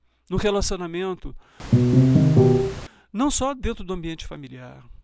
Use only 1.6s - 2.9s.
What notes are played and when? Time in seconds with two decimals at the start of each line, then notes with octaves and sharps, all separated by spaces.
1.72 B2
1.93 C3
2.15 D#3
2.36 B2 G4